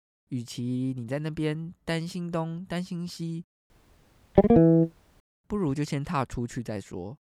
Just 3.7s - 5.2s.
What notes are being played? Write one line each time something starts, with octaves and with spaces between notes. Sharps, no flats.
G3
G#3
A#3
E3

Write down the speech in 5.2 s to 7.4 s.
不如就先踏出去再说，